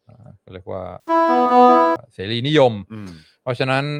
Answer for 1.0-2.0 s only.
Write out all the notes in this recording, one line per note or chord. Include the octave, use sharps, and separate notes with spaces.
E4
B3
B3
E4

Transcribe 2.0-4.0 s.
เสรีนิยมอืมเพราะฉะนั้น